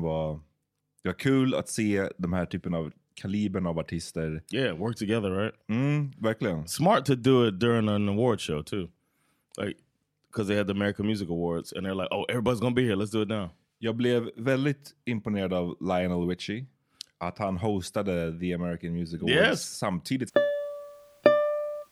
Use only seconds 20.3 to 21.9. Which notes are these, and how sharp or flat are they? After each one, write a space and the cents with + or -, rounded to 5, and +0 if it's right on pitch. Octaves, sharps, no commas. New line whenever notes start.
D5 -25
D5 +15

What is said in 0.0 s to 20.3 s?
var, det var kul att se de här typen av kalibern av artister. Yeah, work together, right? Mm, verkligen. Smart to do it during an award show too, like because they had the American Music Awards, and they're like, "Oh, everybody's gonna be here. Let's do it now." Jag blev väldigt imponerad av Lionel Richie. Att han hostade the American Music Awards Yes. samtidigt